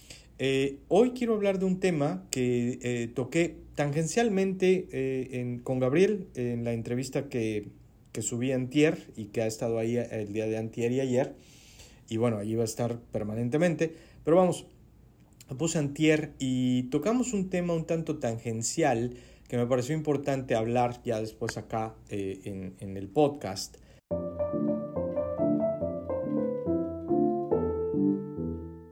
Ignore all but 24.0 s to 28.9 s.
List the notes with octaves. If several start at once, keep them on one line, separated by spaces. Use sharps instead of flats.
F2 D5
D5
D3 F3 A3
D5
F2 C5
D5
D3 F3 A3 E5
E5
F2 D5
C5
D3 A3 C4
B4
F2 E4
D3 A3 C4 F4
E2 A4
D3 G3
E2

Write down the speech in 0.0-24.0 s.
Eh, hoy quiero hablar de un tema que eh, toqué tangencialmente eh, con Gabriel en la entrevista que, que subí antier y que ha estado ahí el día de antier y ayer. Y bueno, allí va a estar permanentemente. Pero vamos, puse antier y tocamos un tema un tanto tangencial que me pareció importante hablar ya después acá eh, en, el podcast,